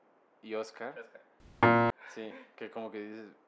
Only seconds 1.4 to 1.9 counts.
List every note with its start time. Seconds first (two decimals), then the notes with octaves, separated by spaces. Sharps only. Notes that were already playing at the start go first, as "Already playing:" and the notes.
1.63 A#2